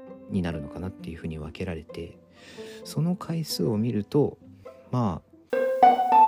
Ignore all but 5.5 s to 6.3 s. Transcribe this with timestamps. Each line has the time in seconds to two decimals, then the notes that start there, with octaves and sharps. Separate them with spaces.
5.53 C5
5.83 F#5
6.12 A5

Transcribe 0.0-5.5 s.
になるのかなっていうふうに分けられてその回数を見るとまあ